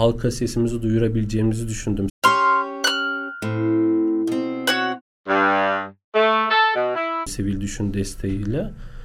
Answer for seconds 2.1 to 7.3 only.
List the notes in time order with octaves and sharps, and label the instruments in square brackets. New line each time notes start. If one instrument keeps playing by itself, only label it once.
[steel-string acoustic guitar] C#4 G4 C#5 [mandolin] C6 F6
[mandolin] F6 F#6
[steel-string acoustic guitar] A2 C4
B2 C4
[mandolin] F#4 C#5 F#5
[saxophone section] G2
A3
A4
B2
E4